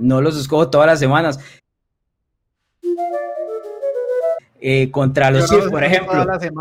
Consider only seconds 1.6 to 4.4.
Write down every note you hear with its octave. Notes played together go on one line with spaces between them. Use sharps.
F4
F5
D5
D#5
A4
G#4
C#5
B4
B4
E5